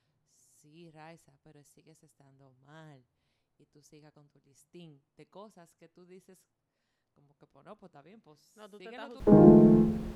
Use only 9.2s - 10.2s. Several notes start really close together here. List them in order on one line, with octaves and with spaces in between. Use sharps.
G#3 D#3 F4 F3 A3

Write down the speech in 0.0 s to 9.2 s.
sí, Raiza, pero sigues estando mal. Y tú sigas con tu listín de cosas que tú dices, como que, pues no, pues está bien, pues no, tú te estás tuyo.